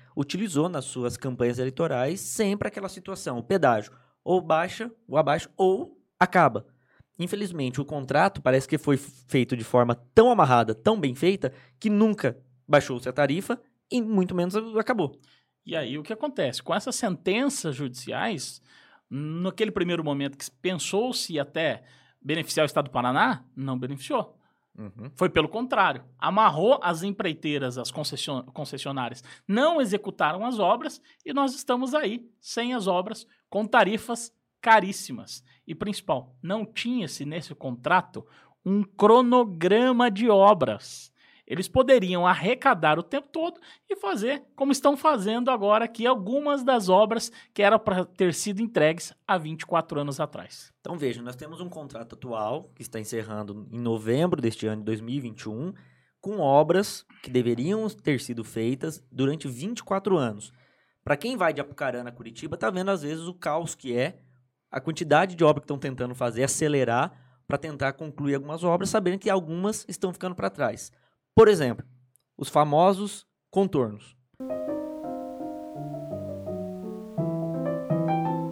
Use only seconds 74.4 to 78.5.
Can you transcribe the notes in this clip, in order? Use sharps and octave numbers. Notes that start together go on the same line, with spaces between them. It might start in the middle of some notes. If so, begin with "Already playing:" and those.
Already playing: C4
D#5
D#4 D5
C4 F5
D#4 F5
D3 F5
E5
G2 D#5
D5
F#3 D#5
A3
E3 E5
E5
C4
D5
E3 D#5
G5
C4 A5